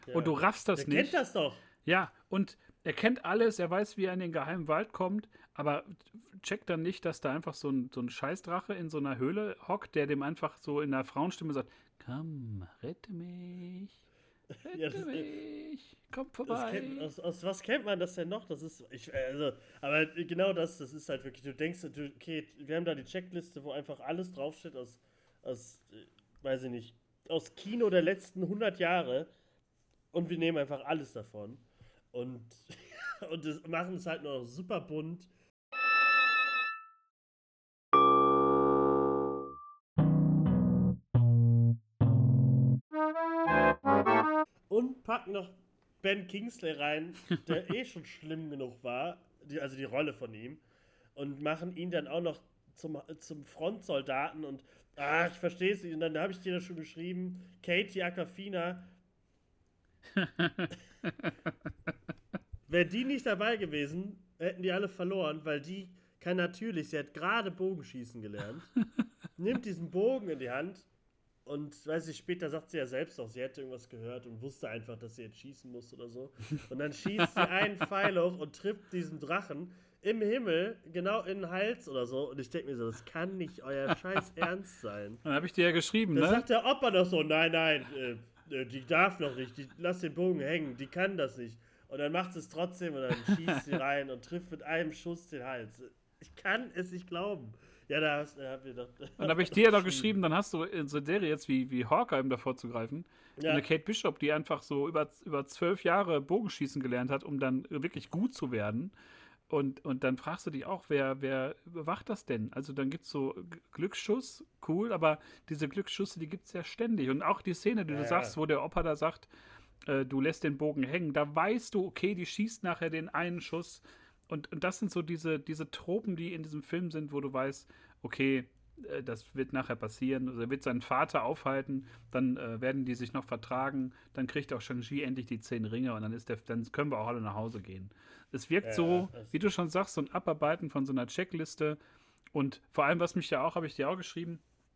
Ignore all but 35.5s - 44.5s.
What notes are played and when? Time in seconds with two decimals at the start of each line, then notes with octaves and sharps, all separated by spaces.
35.77 E6 A6
37.93 C#2 D6
39.98 D#3 F#3 B3 C#4
40.46 E1 F#3 B3
41.14 A#2
42.01 A2 C3
42.93 D#4
43.14 E4
43.47 D2 E3 C5 G#5
43.86 G2 G#3 C#4
44.06 A2 A#3 G4 A4 C#6 E6
44.22 D#4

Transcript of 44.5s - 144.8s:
und packen noch Ben Kingsley rein, der eh schon schlimm genug war, die, also die Rolle von ihm, und machen ihn dann auch noch zum, zum Frontsoldaten und ah, ich verstehe es nicht. Und dann habe ich dir das schon geschrieben, Katie Aquafina. Wäre die nicht dabei gewesen, hätten die alle verloren, weil die kann natürlich, sie hat gerade Bogenschießen gelernt, nimmt diesen Bogen in die Hand und weiß ich, später sagt sie ja selbst auch, sie hätte irgendwas gehört und wusste einfach, dass sie jetzt schießen muss oder so. Und dann schießt sie einen Pfeil hoch und trifft diesen Drachen im Himmel, genau in den Hals oder so. Und ich denke mir so, das kann nicht euer scheiß Ernst sein. Dann habe ich dir ja geschrieben, da ne? sagt der Opa doch so, nein, nein, äh, äh, die darf noch nicht, die, lass den Bogen hängen, die kann das nicht. Und dann macht sie es trotzdem und dann schießt sie rein und trifft mit einem Schuss den Hals. Ich kann es nicht glauben. Ja, da hast da wir doch. Und da habe ich dir ja doch geschrieben, dann hast du in so einer Serie jetzt wie, wie Hawkeye, um davor zu greifen, Ja. eine Kate Bishop, die einfach so über, über zwölf Jahre Bogenschießen gelernt hat, um dann wirklich gut zu werden. Und, und dann fragst du dich auch, wer, wer überwacht das denn? Also dann gibt es so Glücksschuss, cool, aber diese Glücksschüsse, die gibt es ja ständig. Und auch die Szene, die Ja, du ja. sagst, wo der Opa da sagt, äh, du lässt den Bogen hängen, da weißt du, okay, die schießt nachher den einen Schuss. Und, und das sind so diese, diese Tropen, die in diesem Film sind, wo du weißt, okay, äh, das wird nachher passieren. Also er wird seinen Vater aufhalten, dann äh, werden die sich noch vertragen, dann kriegt auch Shang-Chi endlich die zehn Ringe und dann ist der, dann können wir auch alle nach Hause gehen. Es wirkt Ja, so, wie du schon sagst, so ein Abarbeiten von so einer Checkliste. Und vor allem, was mich ja auch, habe ich dir auch geschrieben,